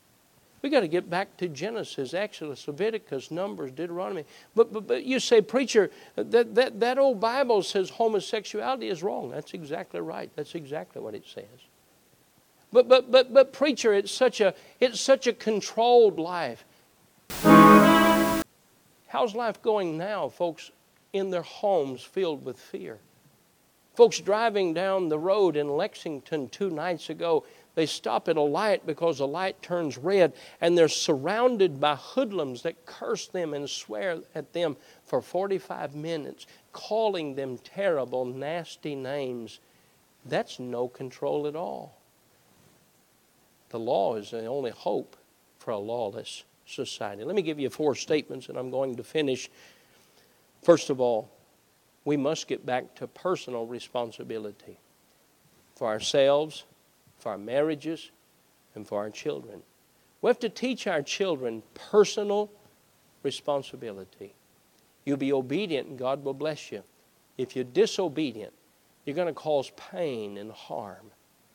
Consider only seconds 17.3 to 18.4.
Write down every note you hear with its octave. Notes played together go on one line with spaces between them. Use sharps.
E3 G#3 C#4 D#4
E4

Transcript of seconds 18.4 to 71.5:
How's life going now, folks, in their homes filled with fear? Folks driving down the road in Lexington two nights ago, they stop at a light because the light turns red, and they're surrounded by hoodlums that curse them and swear at them for 45 minutes, calling them terrible, nasty names. That's no control at all. The law is the only hope for a lawless society. Let me give you four statements, and I'm going to finish. First of all, we must get back to personal responsibility for ourselves, for our marriages, and for our children. We have to teach our children personal responsibility. You'll be obedient and God will bless you. If you're disobedient, you're going to cause pain and harm.